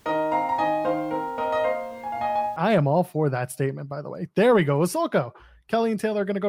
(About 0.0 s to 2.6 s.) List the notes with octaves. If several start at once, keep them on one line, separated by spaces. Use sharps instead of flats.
D#3 A#4 D#5
C4 F5 A#5
A#5
D#3 D#5 G#5
D#3 C5 F5
C4 A#4
C4 A#4 D#5
D#5
A#3 C5 F5
A#3
G#5
F5
A#2 D#5 G#5
G#5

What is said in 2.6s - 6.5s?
I am all for that statement, by the way. There we go. Ahsoka. Kelly and Taylor are going to go